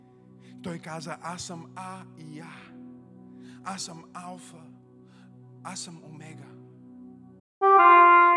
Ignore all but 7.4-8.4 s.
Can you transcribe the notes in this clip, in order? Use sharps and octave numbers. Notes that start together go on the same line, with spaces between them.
G4
F4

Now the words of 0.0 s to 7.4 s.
Той каза, аз съм А и Я. Аз съм Алфа. Аз съм Омега.